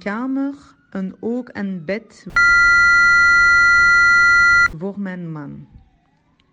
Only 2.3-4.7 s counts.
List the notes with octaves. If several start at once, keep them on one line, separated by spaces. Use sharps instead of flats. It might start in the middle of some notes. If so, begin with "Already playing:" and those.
F6 B6